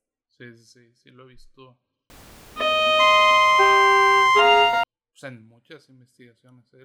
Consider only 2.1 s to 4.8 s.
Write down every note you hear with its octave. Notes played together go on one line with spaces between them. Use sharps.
D#5
C6
G4
G#4 F5 A#5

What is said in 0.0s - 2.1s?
Sí, sí, sí, sí, lo he visto